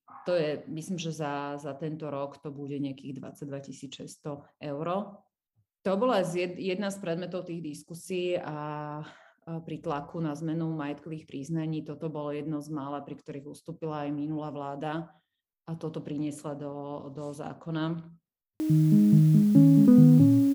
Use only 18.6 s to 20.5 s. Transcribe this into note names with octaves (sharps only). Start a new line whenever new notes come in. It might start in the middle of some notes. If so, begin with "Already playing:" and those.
Already playing: D#4
D#3
G#3
D#3
G#3
D#3 C#4
G#3
B3
D#3
A#2 C#4